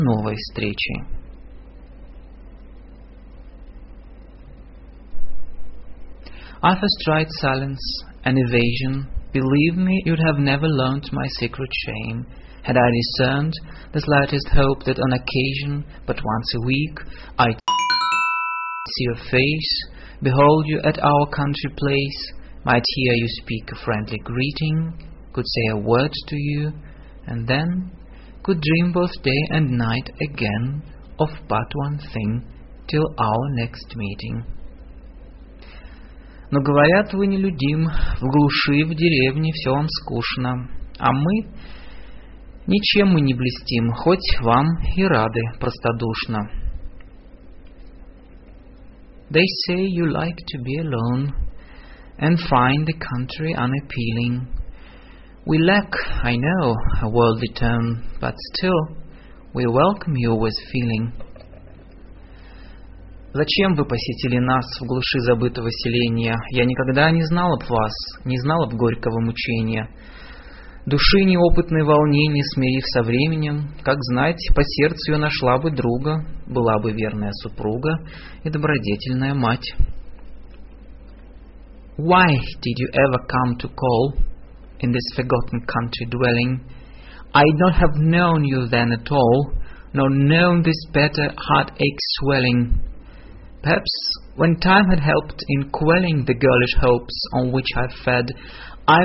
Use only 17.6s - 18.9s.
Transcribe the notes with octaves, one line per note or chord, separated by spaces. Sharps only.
B5
D7
F#6
E6
E7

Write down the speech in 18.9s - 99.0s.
see your face, behold you at our country place, might hear you speak a friendly greeting, could say a word to you, and then could dream both day and night again of but one thing till our next meeting. Но говорят, вы нелюдим, в глуши, в деревне все вам скучно, а мы ничем мы не блестим, хоть вам и рады простодушно. They say you like to be alone and find the country unappealing. We lack, I know, a worldly tone, but still we welcome you with feeling. Зачем вы посетили нас в глуши забытого селения? Я никогда не знал об вас, не знал об горького мучения. Души неопытной волнения, смирив со временем, как знать, по сердцу ее нашла бы друга, была бы верная супруга и добродетельная мать. Why did you ever come to call in this forgotten country dwelling? I'd not have known you then at all, nor known this better heartache swelling. Perhaps when time had helped in quelling the girlish hopes on which I fed, I